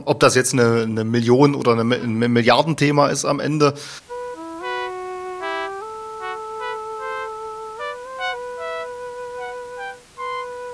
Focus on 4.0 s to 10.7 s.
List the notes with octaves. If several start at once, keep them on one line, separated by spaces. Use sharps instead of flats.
B4
E4
F#4 B4
E4 G4
A4
F#4
B4
C5
B4 D5
C5
F#5
B4
E5
F#5
G5
B4 C6